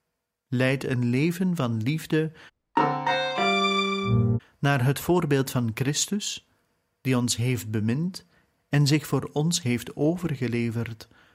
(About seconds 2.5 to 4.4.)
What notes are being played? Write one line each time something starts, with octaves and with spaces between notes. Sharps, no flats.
D3 C4 A#5 E6
C5 F#5 A#5
G3 F4 D6
A#1 G2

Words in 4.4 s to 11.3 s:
naar het voorbeeld van Christus, die ons heeft bemind en zich voor ons heeft overgeleverd